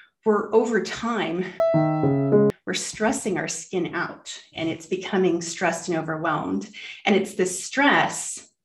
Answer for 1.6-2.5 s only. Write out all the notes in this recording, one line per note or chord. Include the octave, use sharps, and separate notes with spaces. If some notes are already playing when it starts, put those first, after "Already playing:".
Already playing: E5
D#3
C#3
G#3